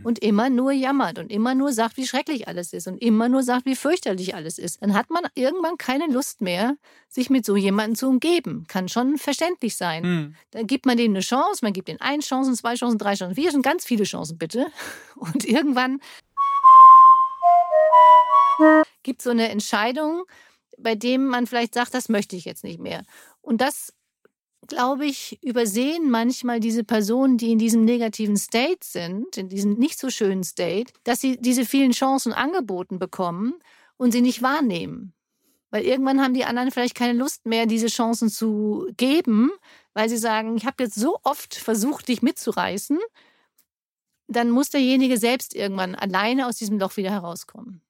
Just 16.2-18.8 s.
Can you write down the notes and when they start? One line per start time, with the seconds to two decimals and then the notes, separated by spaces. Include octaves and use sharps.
16.38 C#6
16.63 C6
17.43 F5
17.70 D#5
17.91 B5
18.31 C#6
18.59 D#4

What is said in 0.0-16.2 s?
und immer nur jammert und immer nur sagt, wie schrecklich alles ist und immer nur sagt, wie fürchterlich alles ist, dann hat man irgendwann keine Lust mehr, sich mit so jemandem zu umgeben. Kann schon verständlich sein. Mhm. Dann gibt man dem eine Chance, man gibt ihm eine Chance, zwei Chancen, drei Chancen, vier Chancen, ganz viele Chancen bitte. Und irgendwann